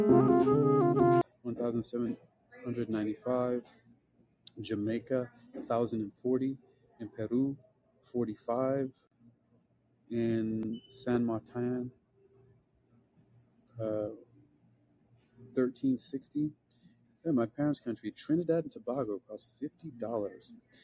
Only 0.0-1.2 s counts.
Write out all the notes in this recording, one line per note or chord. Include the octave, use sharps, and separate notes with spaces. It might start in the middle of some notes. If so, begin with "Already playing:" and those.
Already playing: G#3 A3
C3 F4
G#4
C3 F4
C3
G#4
D3 A4
G#4
F4
G#4
C3 F4